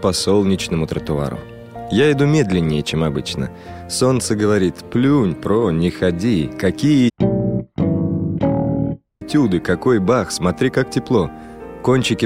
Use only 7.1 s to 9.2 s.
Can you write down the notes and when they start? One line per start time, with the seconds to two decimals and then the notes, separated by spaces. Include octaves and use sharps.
7.20 B1 A2 G3
7.78 G#1 F#2 E3
8.41 D#1 A1 C#4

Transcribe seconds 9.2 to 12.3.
этюды, какой бах, смотри, как тепло». Кончики